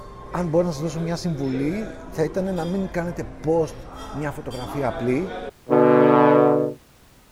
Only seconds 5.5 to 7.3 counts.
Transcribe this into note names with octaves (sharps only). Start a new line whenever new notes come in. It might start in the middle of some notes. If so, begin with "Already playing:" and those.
B2 D3